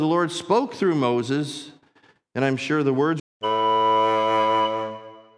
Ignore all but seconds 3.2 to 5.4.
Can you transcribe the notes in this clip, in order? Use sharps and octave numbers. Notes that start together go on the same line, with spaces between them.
A2 B5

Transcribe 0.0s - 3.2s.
the Lord spoke through Moses, and I'm sure the words